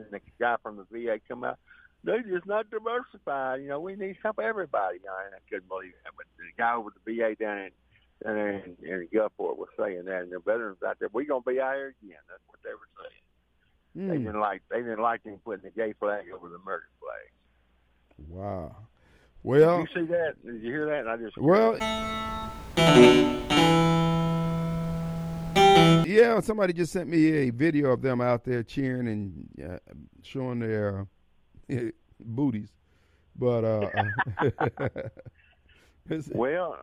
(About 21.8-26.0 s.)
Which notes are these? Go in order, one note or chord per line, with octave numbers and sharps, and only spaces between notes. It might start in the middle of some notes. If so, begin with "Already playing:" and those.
Already playing: A3
E3
D3
B2
D3
D3
E3
G3
E3